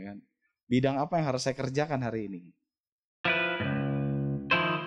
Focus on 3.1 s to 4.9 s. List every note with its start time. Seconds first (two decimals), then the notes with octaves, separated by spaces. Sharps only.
3.25 F3 E4 B4
3.60 C#2 G#2
4.51 D#3 F3 E4 C5